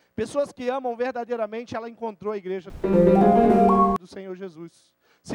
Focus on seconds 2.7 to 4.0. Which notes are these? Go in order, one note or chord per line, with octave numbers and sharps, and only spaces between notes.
G3
F3 C5
G3
G5
G#3 F5
A#3
G#3
G3 F5
C#6